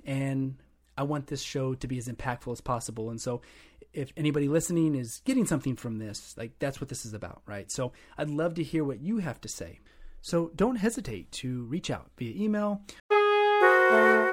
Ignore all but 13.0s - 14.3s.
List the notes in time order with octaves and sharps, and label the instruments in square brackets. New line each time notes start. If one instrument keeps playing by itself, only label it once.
[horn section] G#4
[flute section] F#4 A#4 C5
[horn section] A3